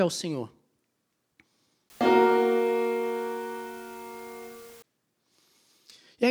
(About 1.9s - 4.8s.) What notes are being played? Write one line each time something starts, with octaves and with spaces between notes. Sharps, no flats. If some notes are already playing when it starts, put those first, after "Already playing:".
A#3 F#4 A#4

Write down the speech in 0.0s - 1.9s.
ao Senhor.